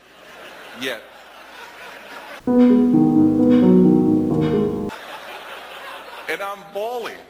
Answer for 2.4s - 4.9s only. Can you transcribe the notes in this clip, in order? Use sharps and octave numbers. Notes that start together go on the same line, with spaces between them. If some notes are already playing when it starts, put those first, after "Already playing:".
B3
G#3
D#3
G#2
B3
F#3
D#3
G#2
D#2
G#3